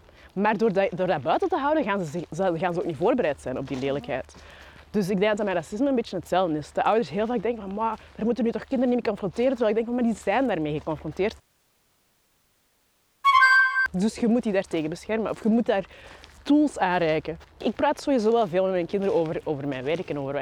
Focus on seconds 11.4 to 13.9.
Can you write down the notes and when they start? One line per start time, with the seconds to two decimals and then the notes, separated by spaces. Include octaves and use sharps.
13.25 C#6
13.33 C6
13.41 G6